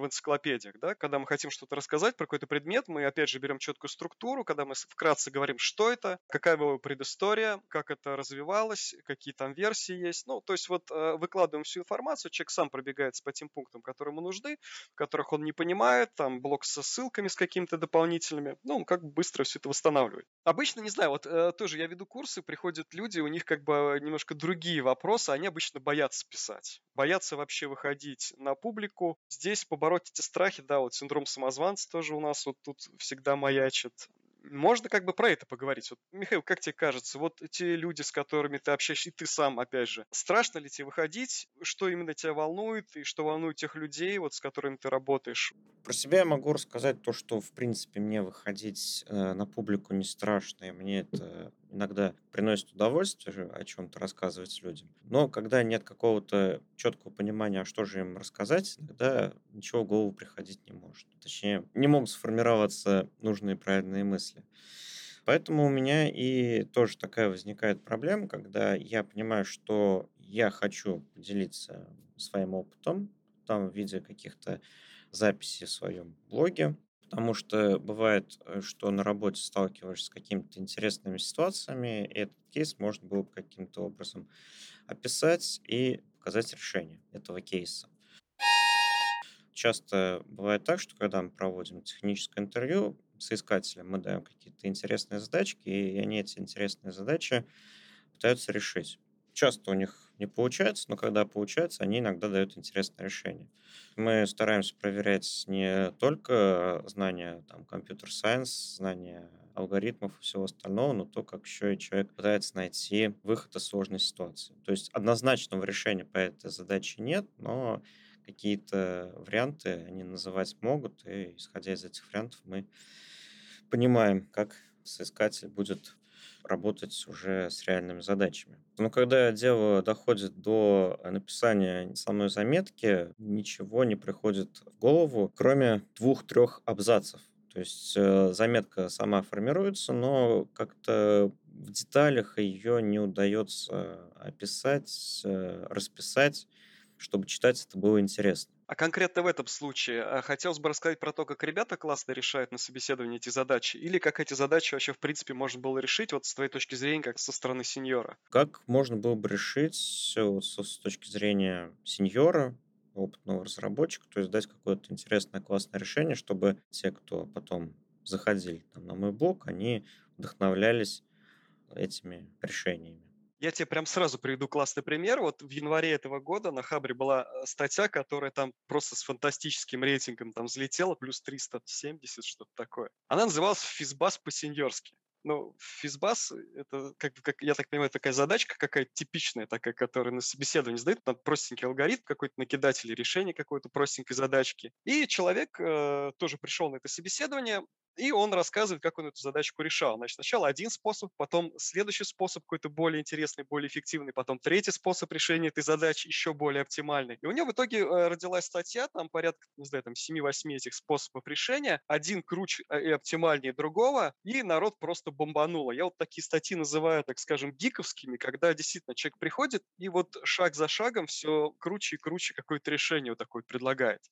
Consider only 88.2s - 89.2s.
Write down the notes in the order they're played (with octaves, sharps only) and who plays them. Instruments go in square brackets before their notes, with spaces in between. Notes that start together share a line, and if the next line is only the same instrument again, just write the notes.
[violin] G#5 A#5